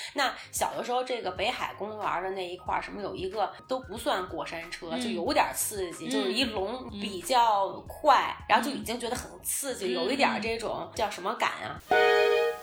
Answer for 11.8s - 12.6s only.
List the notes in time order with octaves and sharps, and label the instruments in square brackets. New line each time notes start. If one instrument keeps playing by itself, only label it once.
[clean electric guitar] G#4 A#5 [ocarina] A#4 [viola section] D#5 G#5 [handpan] F#5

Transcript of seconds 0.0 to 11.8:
那小的时候，这个北海公园的那一块儿，什么有一个都不算过山车，就有点刺激，就是一龙比较快，然后就已经觉得很刺激，有一点这种叫什么感啊？